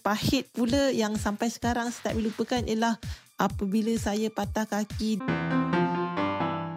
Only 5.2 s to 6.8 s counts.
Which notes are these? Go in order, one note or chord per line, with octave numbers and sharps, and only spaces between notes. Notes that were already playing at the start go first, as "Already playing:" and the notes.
Already playing: C4
E2
C4
F3
F4
G2
E3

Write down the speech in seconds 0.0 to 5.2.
pahit pula yang sampai sekarang saya tak boleh lupakan ialah apabila saya patah kaki